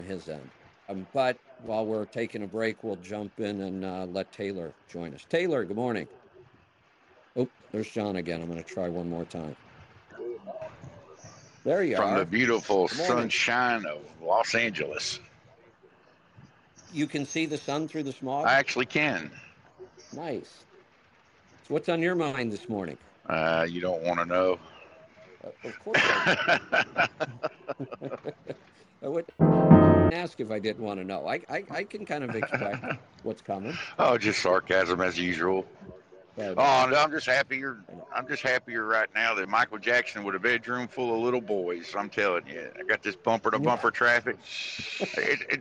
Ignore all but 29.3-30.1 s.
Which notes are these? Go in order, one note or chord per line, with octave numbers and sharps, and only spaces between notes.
F1 F2 D#3 A3 C4
F#2 F3 A3 D#4